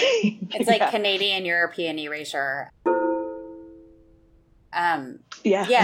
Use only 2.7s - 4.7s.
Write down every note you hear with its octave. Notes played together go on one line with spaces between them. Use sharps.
E4 A4 C5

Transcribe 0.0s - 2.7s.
say it's like yeah. Canadian European erasure.